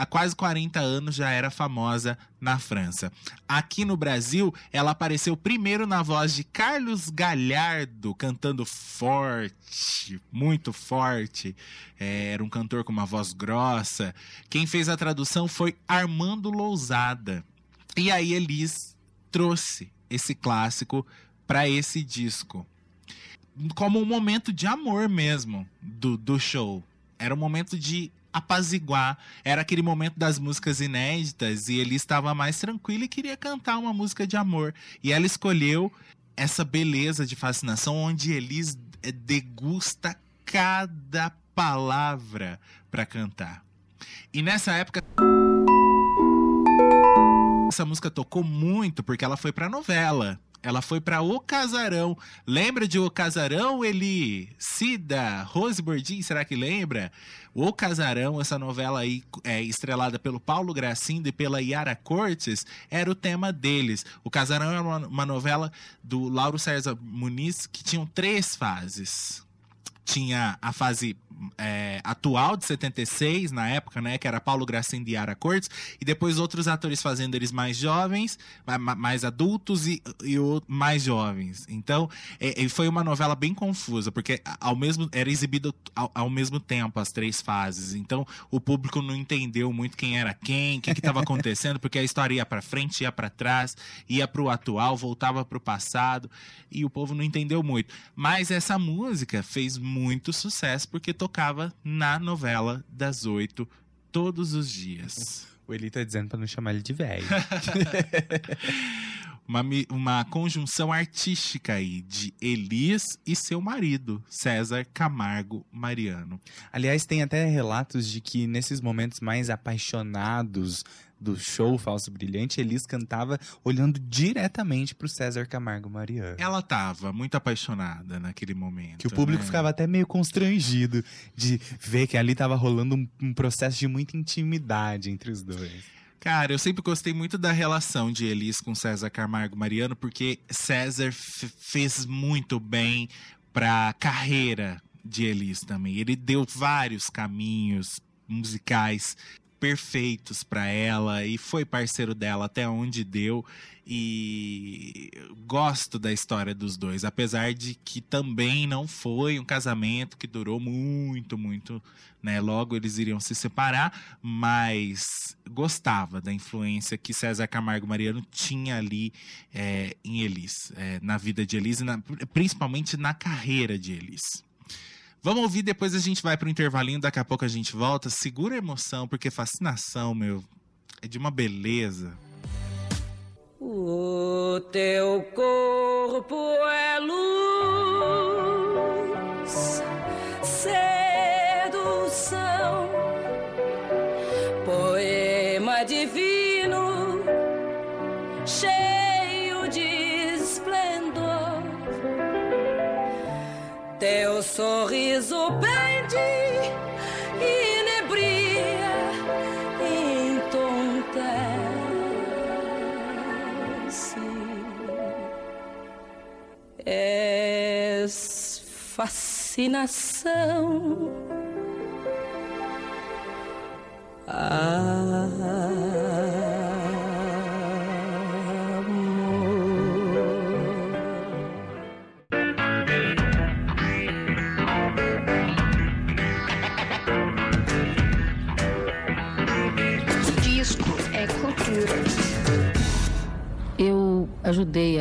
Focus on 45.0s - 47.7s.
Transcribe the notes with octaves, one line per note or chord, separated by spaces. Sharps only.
A3 C4 F#4 E6
B5
B3 E4 G4
A5
B4
A5
B5
A3 E4 G4 A5